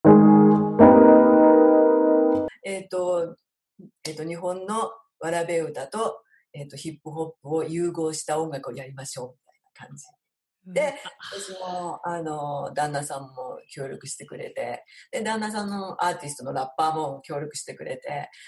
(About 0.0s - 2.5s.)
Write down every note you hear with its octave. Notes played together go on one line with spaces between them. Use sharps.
D#3 G#3 G#4
A#3 C4 D#4 G4 A#4 B4